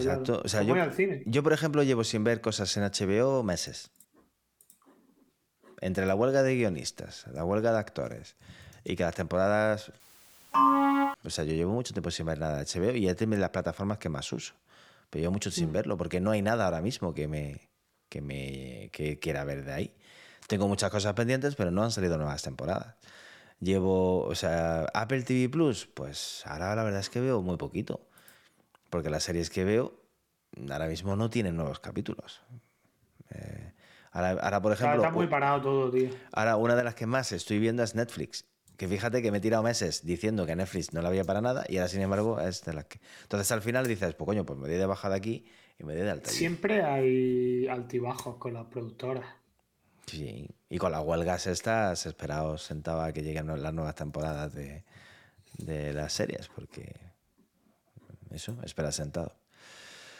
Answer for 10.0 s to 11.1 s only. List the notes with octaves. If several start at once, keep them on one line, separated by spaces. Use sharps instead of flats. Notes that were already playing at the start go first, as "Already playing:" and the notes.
C#4 A#5 C6 D6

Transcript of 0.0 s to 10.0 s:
Exacto. O sea, yo, al cine. yo, por ejemplo, llevo sin ver cosas en HBO meses. Entre la huelga de guionistas, la huelga de actores y que las temporadas.